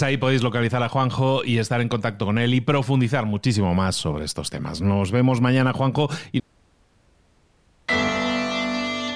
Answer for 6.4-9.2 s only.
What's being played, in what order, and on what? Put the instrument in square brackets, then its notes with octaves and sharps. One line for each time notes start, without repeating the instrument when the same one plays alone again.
[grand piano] G1 B6 [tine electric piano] B3 E5 [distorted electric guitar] D4